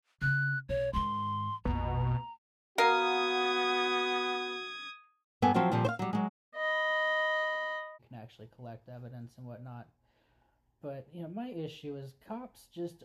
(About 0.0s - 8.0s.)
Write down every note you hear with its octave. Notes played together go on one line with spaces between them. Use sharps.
C#3 C4 F#6
B1 C#5
G#2 D#3 C6
A#1 F2 B2 A#5
B3 F#4 A#4 F5 D#6 G#6
G2 B3 A4 G#5
F3 F#3 C4 F4 F#4
A#2 D3 F3 G3
C5 F5
F#3 G3
F#3 G#3
D#5 B5